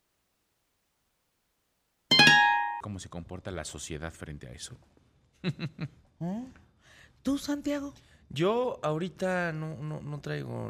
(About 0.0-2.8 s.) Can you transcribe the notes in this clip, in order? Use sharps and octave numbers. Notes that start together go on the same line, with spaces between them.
C6
G#5
A#5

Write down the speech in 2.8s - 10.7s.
cómo se comporta la sociedad frente a eso. tú, Santiago? Yo ahorita no, no, no traigo